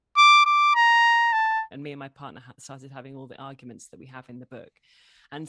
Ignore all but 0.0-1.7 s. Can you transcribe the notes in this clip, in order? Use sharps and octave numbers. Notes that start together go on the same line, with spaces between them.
D6
D6
A#5
A5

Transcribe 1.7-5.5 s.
and me and my partner started having all the arguments that we have in the book, and